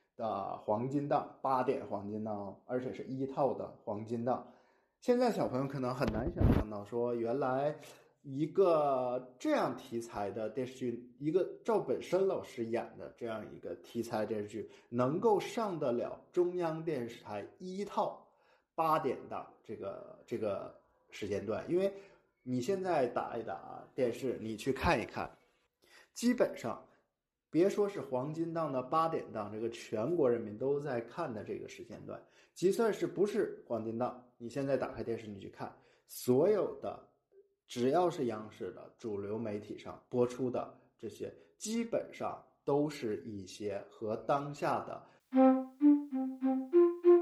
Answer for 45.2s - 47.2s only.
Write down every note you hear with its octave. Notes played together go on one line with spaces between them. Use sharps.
C4
D4
C4
C4
F4
F4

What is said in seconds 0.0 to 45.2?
的黄金档八点黄金档，而且是一套的黄金档。现在小朋友可能很难想象到，说原来一个这样题材的电视剧，一个赵本山老师演的这样一个题材电视剧，能够上得了中央电视台一套八点档这个这个时间段。因为你现在打一打电视，你去看一看，基本上。别说是黄金档的八点档，这个全国人民都在看的这个时间段，就算是不是黄金档，你现在打开电视你去看，所有的只要是央视的主流媒体上播出的这些，基本上都是一些和当下的